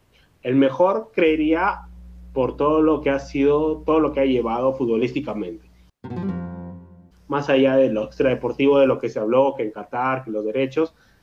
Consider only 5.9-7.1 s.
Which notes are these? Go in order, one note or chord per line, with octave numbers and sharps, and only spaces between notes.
C3
B2
F3
G3
F2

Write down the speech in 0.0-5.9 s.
El mejor creería por todo lo que ha sido, todo lo que ha llevado futbolísticamente.